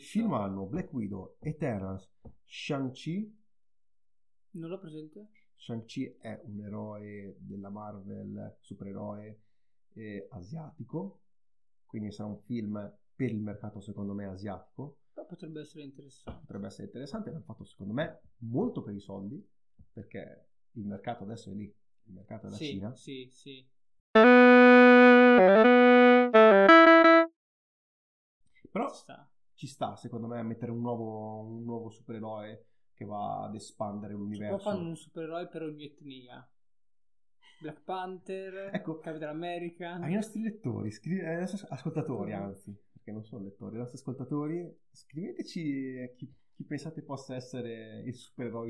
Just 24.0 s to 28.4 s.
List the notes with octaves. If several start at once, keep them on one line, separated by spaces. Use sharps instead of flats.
A3
B3
F#3
G3
A3
B3
A3
G3
E4
E4
E4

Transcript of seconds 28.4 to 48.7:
Però ci sta. ci sta, secondo me, a mettere un nuovo, un nuovo supereroe che va ad espandere l'universo. Poi fanno un supereroe per ogni etnia. Black Panther, ecco, Capitan America. Ai nostri lettori, scri- ai nostri ascoltatori, anzi, perché non sono lettori, ai nostri ascoltatori, scriveteci chi, chi pensate possa essere il supereroe